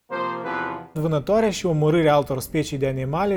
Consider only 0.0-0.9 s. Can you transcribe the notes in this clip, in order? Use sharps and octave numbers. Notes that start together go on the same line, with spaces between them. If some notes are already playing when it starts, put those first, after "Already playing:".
C3 F3 A#3 C5
E2 C3 F3 B4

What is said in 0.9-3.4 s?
vânătoarea și omorârea altor specii de animale